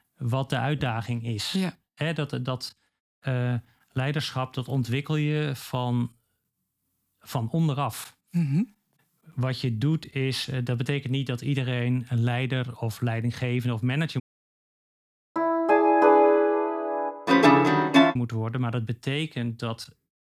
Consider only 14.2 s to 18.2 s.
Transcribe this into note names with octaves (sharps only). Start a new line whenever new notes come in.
E4
G#4 D5 G#5 A5
D4 G#4 B4 A5
A2 F3 C#4 G4 B4 C5
C#3 F3 D4 E4 G#4 A4
D#3 F#3 G3
E3 C#4 F4 E5 F5 A5